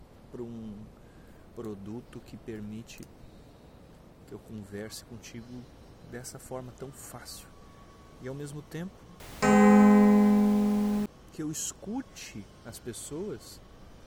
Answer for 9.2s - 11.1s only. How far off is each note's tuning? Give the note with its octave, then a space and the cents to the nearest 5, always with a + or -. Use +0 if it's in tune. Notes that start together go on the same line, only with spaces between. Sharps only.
G#3 +0 C4 -40